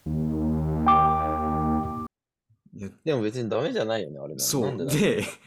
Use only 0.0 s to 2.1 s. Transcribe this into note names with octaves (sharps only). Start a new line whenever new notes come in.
D#2
G5 D6